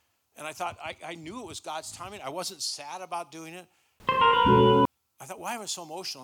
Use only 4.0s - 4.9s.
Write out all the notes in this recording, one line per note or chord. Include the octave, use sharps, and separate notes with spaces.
C5
A#4
B4
B2 G#3 C#4 F#4 A4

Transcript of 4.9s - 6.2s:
I thought, why am I so emotional?